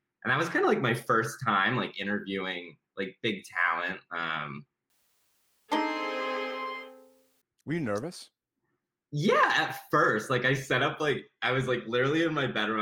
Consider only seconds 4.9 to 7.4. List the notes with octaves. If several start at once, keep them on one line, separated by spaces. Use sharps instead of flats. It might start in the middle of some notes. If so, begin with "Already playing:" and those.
C4 D4 D#4 G#4 A4 C6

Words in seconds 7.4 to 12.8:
Were you nervous? Yeah, at first, like I set up like I was like literally in my bedroom